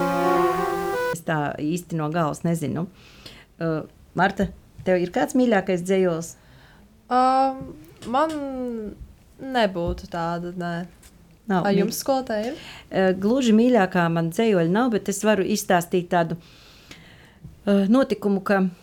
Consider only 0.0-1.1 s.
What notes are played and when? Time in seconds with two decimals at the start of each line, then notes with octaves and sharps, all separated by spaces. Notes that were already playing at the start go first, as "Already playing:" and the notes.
Already playing: F3 C#4
0.23 F#4
0.57 G4
0.93 B4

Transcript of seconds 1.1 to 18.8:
Es tā īsti no galvas nezinu. Uh, Marta, tev ir kāds mīļākais dzējols? Um, man nebūtu tāda. Nē. Nav, Vai jums skolotāji ir? Uh, gluži mīļākā man dzējoļa nav, bet es varu izstāstīt tādu uh, notikumu, ka